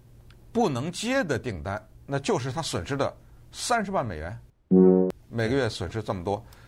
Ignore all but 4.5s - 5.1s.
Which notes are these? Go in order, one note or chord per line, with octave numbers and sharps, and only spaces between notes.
F#2 F#3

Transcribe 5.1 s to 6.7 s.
每个月损失这么多，